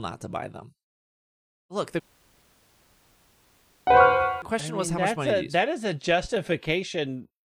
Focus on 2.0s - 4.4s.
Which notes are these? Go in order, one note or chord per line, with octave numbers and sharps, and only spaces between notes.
B4 C5 F#5 C#6 F6